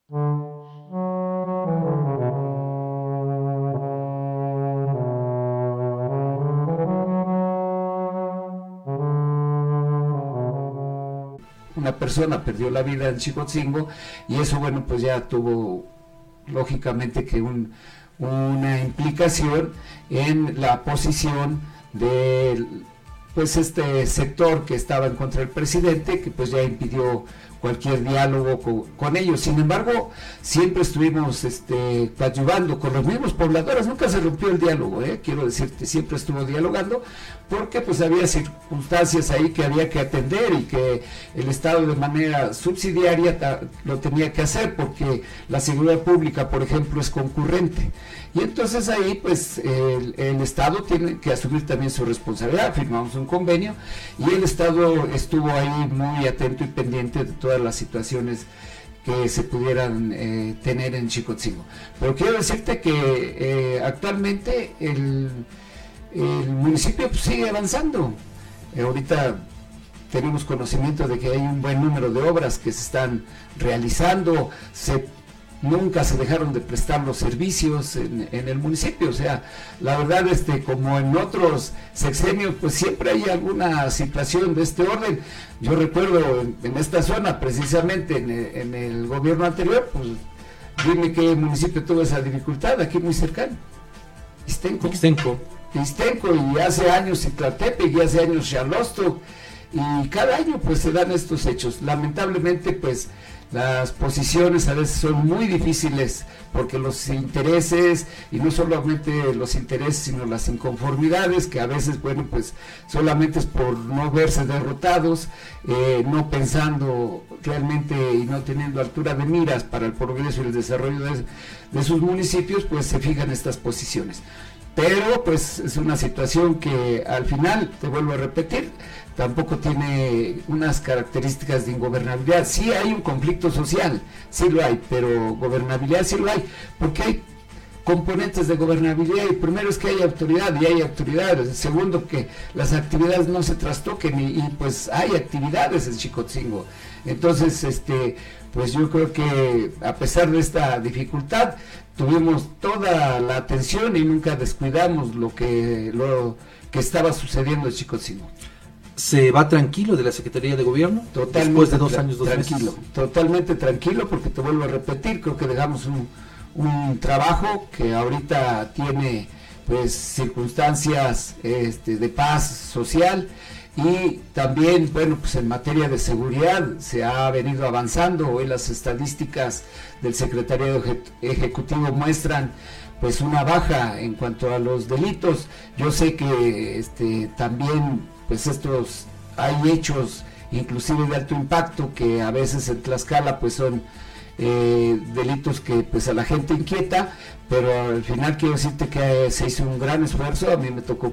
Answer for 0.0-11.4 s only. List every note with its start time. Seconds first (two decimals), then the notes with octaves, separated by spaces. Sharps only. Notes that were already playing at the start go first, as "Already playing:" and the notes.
0.12 D3
0.88 F#3
1.46 F#3
1.66 E3
1.85 D3
2.04 C#3
2.17 B2
2.31 C#3
3.74 B2
3.78 C#3
4.87 C#3
4.94 B2
6.09 C#3
6.38 D3
6.67 E3
6.78 E3
6.86 F#3
7.05 F#3
7.24 F#3
8.87 C#3
8.98 D3
10.13 C#3
10.33 B2
10.52 C#3
10.71 C#3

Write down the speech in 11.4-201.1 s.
una persona perdió la vida en Chicotzingo y eso bueno pues ya tuvo lógicamente que un una implicación en la posición de pues este sector que estaba en contra del presidente, que pues ya impidió cualquier diálogo con, ellos. Sin embargo, siempre estuvimos este, coadyuvando con los mismos pobladores, nunca se rompió el diálogo, ¿eh? quiero decirte, siempre estuvo dialogando, porque pues había circunstancias ahí que había que atender y que el Estado de manera subsidiaria lo tenía que hacer, porque la seguridad pública, por ejemplo, es concurrente. Y entonces ahí pues el, Estado tiene que asumir también su responsabilidad, firmamos un convenio y el Estado estuvo ahí muy atento y pendiente de todas las situaciones que se pudieran eh, tener en Chicotzingo. Pero quiero decirte que eh, actualmente el, el municipio pues, sigue avanzando. Eh, ahorita tenemos conocimiento de que hay un buen número de obras que se están realizando, se nunca se dejaron de prestar los servicios en, en el municipio, o sea, la verdad este como en otros sexenios pues siempre hay alguna situación de este orden. Yo recuerdo en, en esta zona precisamente en, el- en el gobierno anterior, pues dime qué municipio tuvo esa dificultad, aquí muy cercano. Ixtenco. Ixtenco. Ixtenco y hace años Citlaltepec y hace años Charlosto y cada año pues se dan estos hechos. Lamentablemente pues las posiciones a veces son muy difíciles porque los intereses y no solamente los intereses sino las inconformidades que a veces bueno pues solamente es por no verse derrotados eh, no pensando realmente y no teniendo altura de miras para el progreso y el desarrollo de, de sus municipios pues se fijan estas posiciones pero pues es una situación que al final, te vuelvo a repetir, tampoco tiene unas características de ingobernabilidad. Sí hay un conflicto social, sí lo hay, pero gobernabilidad sí lo hay, porque hay componentes de gobernabilidad y primero es que hay autoridad y hay autoridad, segundo que las actividades no se trastoquen y, y, pues hay actividades en Chicotzingo. Entonces, este, pues yo creo que a pesar de esta dificultad, tuvimos toda la atención y nunca descuidamos lo que lo que estaba sucediendo en Chicotzingo. ¿Se va tranquilo de la Secretaría de Gobierno? Totalmente Después de dos años, dos tranquilo, meses. totalmente tranquilo, porque te vuelvo a repetir, creo que dejamos un, un trabajo que ahorita tiene pues circunstancias este, de paz social y también, bueno, pues en materia de seguridad se ha venido avanzando. Hoy las estadísticas del Secretariado Eje- Ejecutivo muestran pues una baja en cuanto a los delitos. Yo sé que este, también pues estos hay hechos inclusive de alto impacto que a veces en Tlaxcala pues son eh, delitos que pues a la gente inquieta, pero al final quiero decirte que se hizo un gran esfuerzo, a mí me tocó